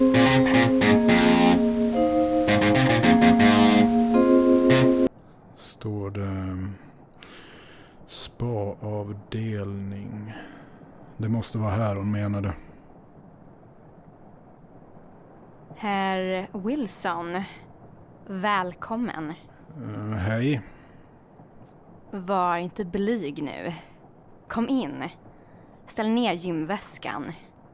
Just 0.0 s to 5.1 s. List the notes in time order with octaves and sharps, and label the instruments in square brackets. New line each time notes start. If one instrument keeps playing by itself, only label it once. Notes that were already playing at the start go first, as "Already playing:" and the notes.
Already playing: [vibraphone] C4 G#4 C5
[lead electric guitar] A#2
C3
A#2
[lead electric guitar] G#2 [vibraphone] A#3 G#4 D#5
[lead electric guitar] F2
[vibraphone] D#4 C5 F5
[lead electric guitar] G#2
G#2
C3
A#2
[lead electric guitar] F2 [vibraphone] A#3 G#4 F5
[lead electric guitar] F2
G#2
[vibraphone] C4 F4 G#4 C5 D#5
[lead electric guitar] C3